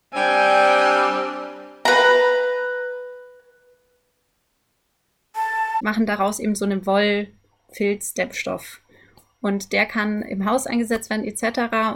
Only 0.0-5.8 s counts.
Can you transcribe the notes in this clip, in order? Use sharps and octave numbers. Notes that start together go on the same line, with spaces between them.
G3 C4 D4 G5 G#5
B4 A#5
A5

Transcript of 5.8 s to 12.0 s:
machen daraus eben so einen Wollfilz-Dämmstoff. Und der kann im Haus eingesetzt werden, etc.